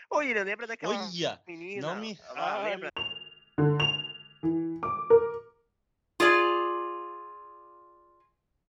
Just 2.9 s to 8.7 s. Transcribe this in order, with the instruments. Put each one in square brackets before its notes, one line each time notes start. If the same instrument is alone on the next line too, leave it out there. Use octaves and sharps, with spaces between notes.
[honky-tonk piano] F7
D3
F7
E3
D6
A#4
[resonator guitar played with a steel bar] F4 G#4 D5